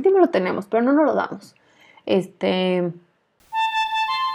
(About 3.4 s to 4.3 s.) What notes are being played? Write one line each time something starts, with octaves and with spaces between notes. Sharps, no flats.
A5
A5
A5
C6